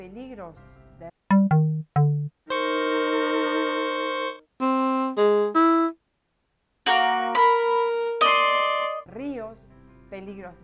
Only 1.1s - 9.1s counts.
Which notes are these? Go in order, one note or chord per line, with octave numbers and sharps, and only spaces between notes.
G3
D#3
D3
D#4 A#4 C5 C#6
C4
G#3
E4
A#3 F#4
A#4 B5
D5 D#5 C6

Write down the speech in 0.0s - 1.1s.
peligros de